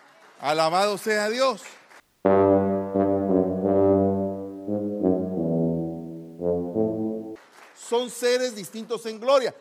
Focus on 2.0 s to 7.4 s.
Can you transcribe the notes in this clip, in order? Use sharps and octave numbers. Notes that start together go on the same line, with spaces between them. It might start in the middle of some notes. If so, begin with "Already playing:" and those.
G2
G2
F#2
G2
G#2
F#2
E2
F2
A2